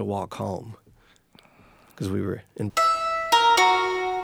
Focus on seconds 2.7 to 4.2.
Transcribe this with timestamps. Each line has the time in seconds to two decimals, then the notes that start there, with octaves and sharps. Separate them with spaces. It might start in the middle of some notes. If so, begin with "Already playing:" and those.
2.77 E5
3.32 A#4
3.57 F#4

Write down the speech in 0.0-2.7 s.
walk home because we were in